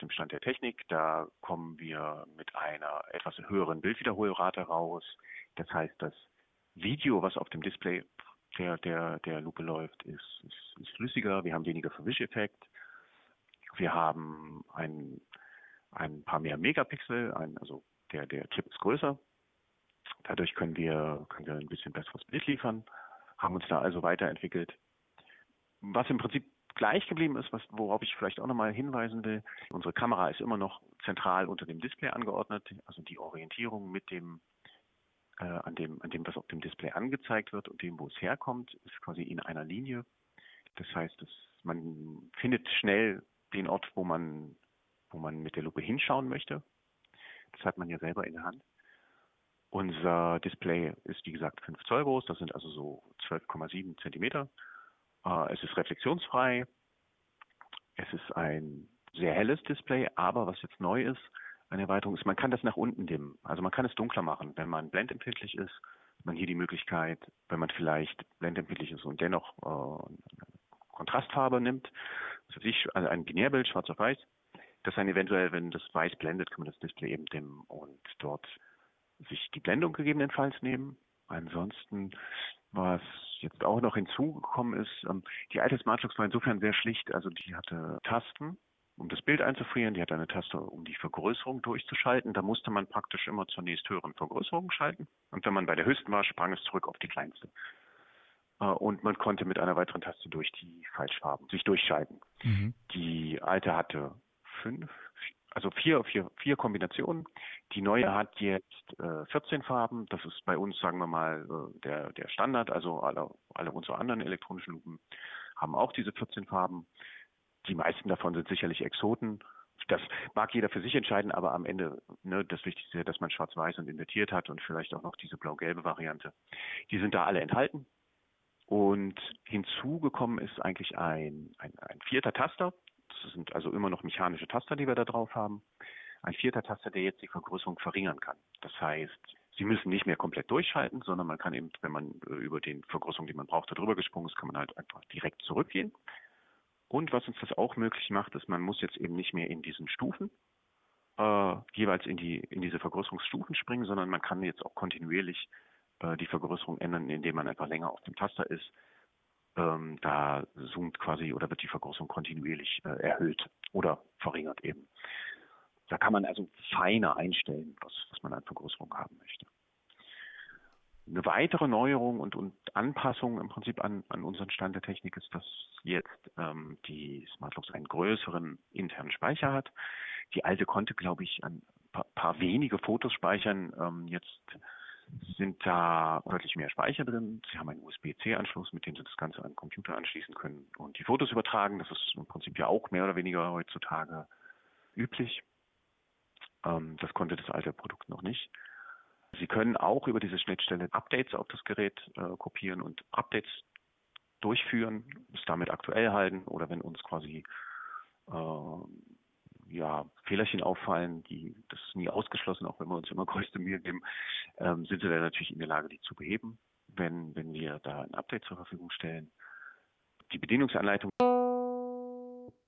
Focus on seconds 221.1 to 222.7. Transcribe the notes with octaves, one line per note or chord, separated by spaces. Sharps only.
B3